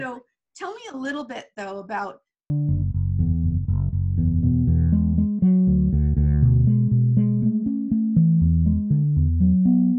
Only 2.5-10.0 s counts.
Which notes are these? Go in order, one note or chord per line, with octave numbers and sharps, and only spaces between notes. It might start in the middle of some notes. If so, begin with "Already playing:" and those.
Already playing: D3
F#1
F#1
E2
F#1
F#1
F#1
E2
B2
E2
G#3
G#3
F#3
D2
D2
D2
B2
G#3
B2
G#3
A3
C#4
A3
E3
E2
G#3
D3
E2
F#3
B3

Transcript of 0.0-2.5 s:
So tell me a little bit, though, about